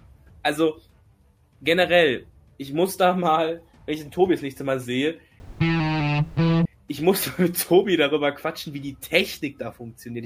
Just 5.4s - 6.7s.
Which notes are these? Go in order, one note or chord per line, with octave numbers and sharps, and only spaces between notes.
E3
D#3
D3
E3